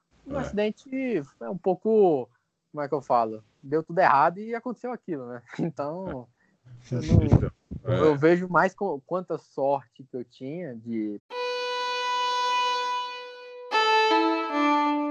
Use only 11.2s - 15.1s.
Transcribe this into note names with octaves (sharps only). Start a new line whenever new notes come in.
B4
A4
E4
D4